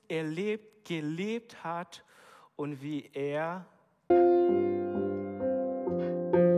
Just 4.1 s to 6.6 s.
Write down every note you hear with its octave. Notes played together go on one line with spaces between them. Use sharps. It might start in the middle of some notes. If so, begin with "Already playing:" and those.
Already playing: C4 F4
G2
G2
C4
F3
F3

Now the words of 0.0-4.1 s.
erlebt, gelebt hat und wie er